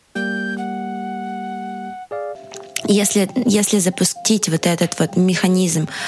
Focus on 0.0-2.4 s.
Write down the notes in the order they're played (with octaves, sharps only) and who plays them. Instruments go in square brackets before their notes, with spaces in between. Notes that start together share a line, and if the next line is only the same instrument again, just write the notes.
[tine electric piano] G3 A#3 G4 [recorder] G6
[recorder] F#5
[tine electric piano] G#4 D5 F5